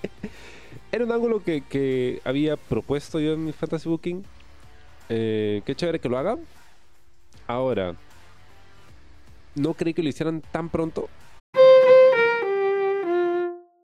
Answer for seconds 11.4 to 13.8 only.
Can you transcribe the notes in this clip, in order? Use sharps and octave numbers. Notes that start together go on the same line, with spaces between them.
C5
C5
A#4
G4
F4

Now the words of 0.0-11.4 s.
era un ángulo que, había propuesto yo en mi Fantasy Booking. Eh, qué chévere que lo hagan. Ahora, no creí que lo hicieran tan pronto,